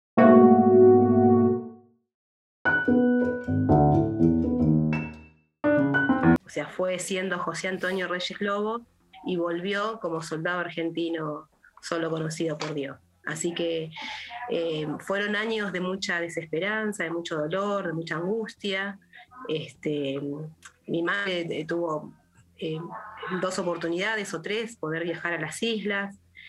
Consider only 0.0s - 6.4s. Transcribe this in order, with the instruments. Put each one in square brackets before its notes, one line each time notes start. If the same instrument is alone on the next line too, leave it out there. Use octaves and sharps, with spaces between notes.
[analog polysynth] G#2 B2 A3 A#3 F#4
[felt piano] F#6
B3
B4
G#1
D2
A2
E2
B3
D#2
E7
[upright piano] D4
C#3
F#6
C4
E2